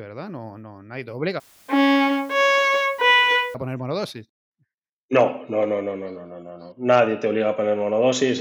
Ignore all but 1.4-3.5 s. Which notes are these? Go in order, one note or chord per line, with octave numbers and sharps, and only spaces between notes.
C#4
C#5
B4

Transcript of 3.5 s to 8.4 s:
a poner monodosis. No, no, no, no, no, no, no, no, no. Nadie te obliga a poner monodosis,